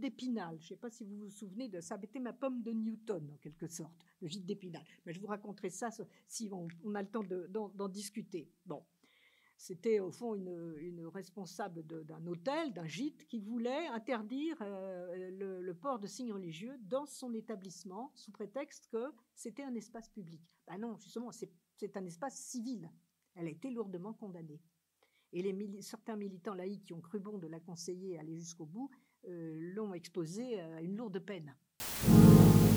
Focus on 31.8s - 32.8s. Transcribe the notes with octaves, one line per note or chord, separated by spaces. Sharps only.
G#1 A#2 D#3 F3 G#3 A3